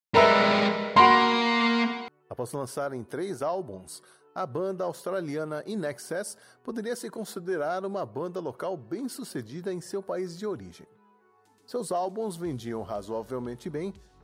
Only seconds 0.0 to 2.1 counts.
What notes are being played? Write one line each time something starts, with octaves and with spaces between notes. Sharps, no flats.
G3 G#3 A#4 B4 E5
A#3 F#4 B5 C6